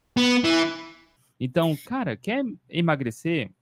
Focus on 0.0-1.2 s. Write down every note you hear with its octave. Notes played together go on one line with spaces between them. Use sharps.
B3
E3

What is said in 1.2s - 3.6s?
Então, cara, quer emagrecer?